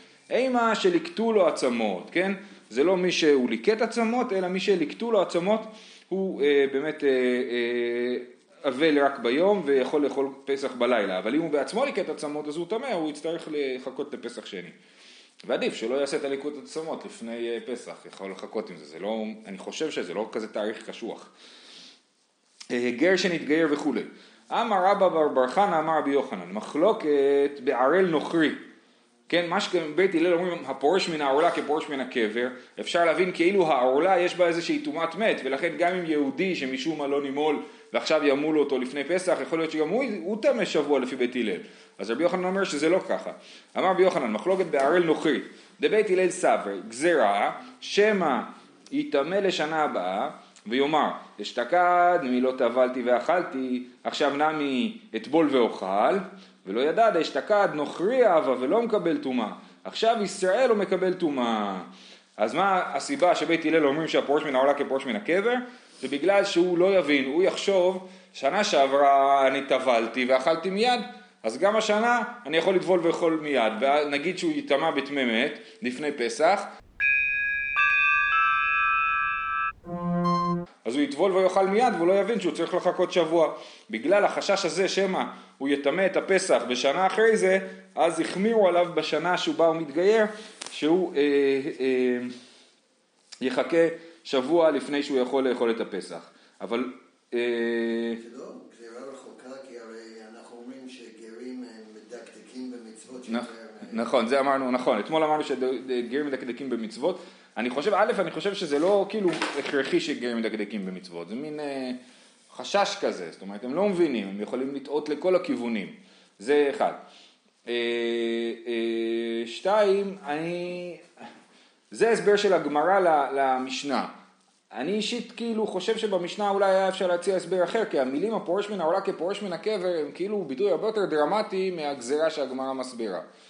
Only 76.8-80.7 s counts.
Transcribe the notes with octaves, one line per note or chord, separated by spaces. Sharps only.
G#6 D7 D#7
D6 G6 G#6 E7
D#7
E6
F3
C6